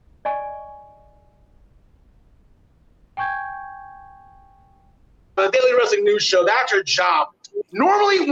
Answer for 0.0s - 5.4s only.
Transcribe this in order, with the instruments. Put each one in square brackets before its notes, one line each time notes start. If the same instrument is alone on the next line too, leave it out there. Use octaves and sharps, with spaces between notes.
[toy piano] D5 D#5 G#5 C#6
[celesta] G5 G#5 C#6 G6 G#6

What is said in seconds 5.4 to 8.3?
on the Daily Wrestling News Show. That's your job. Normally,